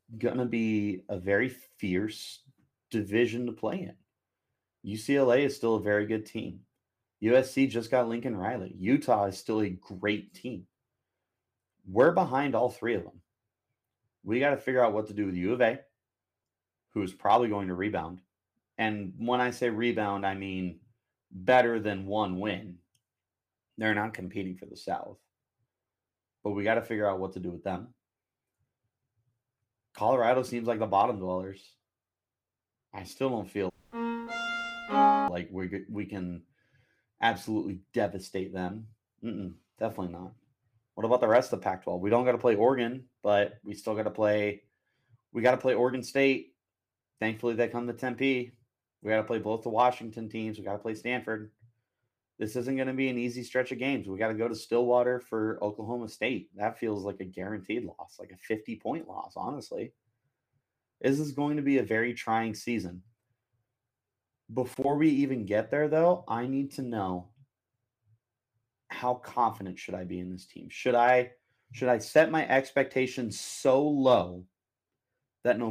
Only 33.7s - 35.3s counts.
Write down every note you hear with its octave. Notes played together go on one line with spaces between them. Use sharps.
A#3
F5
G#3 C#4